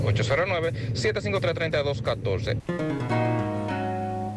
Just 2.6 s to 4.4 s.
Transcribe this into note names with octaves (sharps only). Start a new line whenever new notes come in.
F3
D#3
C#3
B2
A#2 F3 A#3 D#4 F#4
A#2
G#2
F#3 C#4 F#4